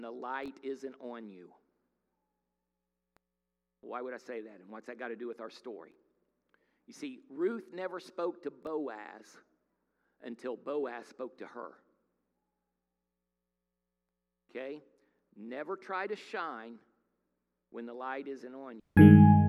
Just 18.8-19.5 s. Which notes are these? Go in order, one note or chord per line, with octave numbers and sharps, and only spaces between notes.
G2 D#3 G#3 G#5